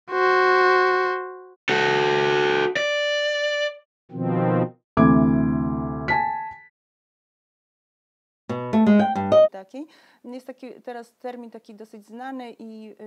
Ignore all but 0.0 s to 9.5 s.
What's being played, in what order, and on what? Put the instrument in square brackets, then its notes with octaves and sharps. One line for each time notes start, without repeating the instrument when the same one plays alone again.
[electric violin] F#4 C5
[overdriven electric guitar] F#4 A4
D5
[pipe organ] B2 D#3 F3 C4
[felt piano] D2 C3 E3 D6 G#6
G#5 A5 B6
[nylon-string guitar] B2
A3
G#3
G5
G2
D#5